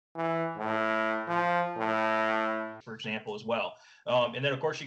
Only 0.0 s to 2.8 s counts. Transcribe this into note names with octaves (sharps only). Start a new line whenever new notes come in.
E3
A2
F3
A2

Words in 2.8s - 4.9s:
for example, as well. Um, and then of course you